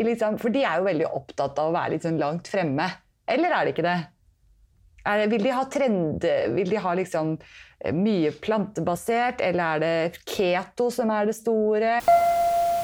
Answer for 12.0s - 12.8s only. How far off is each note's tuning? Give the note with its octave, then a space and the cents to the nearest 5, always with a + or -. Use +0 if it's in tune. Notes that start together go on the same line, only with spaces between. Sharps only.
F5 -25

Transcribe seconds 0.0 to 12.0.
Liksom, för de är ju väldigt upptagna av att vara lite långt framme. Eller är det inte det? Det, vil de ha trend, vil de ha liksom eh, mye plantebasert, eller er det keto som er det store?